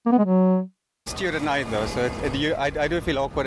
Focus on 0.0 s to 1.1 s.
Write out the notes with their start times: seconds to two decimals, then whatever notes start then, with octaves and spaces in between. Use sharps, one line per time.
0.06 A#3
0.12 B3
0.18 G#3
0.24 F#3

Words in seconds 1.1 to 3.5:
student night though, so it, it, you, I, I do feel awkward